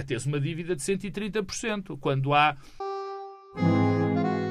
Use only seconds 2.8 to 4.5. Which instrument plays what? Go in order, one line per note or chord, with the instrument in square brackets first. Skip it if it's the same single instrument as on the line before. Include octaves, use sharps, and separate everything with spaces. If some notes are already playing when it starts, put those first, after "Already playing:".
Already playing: [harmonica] G4
[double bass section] G#2 E3 G#3 C4 [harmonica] G#4
[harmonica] F4
F#4